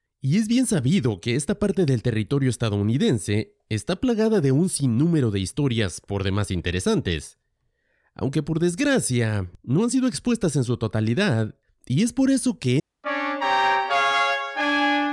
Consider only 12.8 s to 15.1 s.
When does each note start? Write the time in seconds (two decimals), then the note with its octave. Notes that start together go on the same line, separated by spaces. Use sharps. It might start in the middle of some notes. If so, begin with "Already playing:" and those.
13.05 C#4 D4 C#5 D5
13.40 C4 G4 C#5 G5 A#5
13.89 G#4 C#5 F5
14.56 D4 G#5